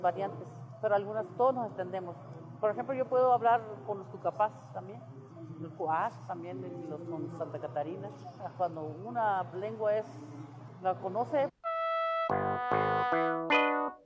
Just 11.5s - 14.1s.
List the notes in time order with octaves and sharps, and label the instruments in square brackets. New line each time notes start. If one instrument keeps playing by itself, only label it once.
[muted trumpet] E5
[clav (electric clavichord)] G1 [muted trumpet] B3
[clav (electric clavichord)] G#1
E3
[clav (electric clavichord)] D4 B4 D#5 [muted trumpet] F#4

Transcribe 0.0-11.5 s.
variantes pero algunas todos nos entendemos. Por ejemplo, yo puedo hablar con los tucapás también, los cuás también, los con Santa Catarina. Cuando una lengua es, la conoce,